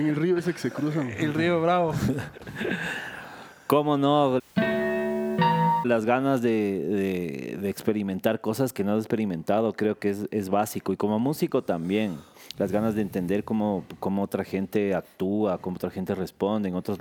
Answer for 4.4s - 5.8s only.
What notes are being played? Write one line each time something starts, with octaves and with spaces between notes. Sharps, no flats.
A3 F#4
E3 A#5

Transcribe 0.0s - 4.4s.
en el río ese que se cruzan. El río Bravo. ¿Cómo no?